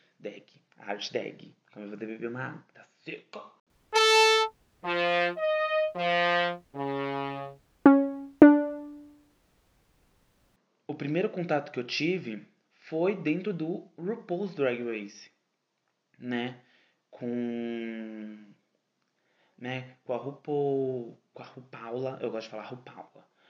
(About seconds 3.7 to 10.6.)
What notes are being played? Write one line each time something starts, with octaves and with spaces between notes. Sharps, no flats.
A4
F3
D#5
F3
C#3
C#4
D4